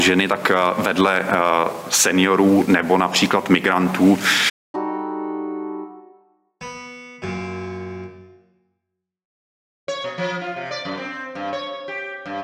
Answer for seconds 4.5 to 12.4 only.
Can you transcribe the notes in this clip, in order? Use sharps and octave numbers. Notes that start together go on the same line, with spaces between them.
G3 D#4 F#4 A4
B3
F#2 A#2
C#5
B2
F3
F4
C3
D5
F#2
C4
G2
C#5
G4
G2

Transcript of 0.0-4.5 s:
ženy, tak eh, vedle seniorů nebo například migrantů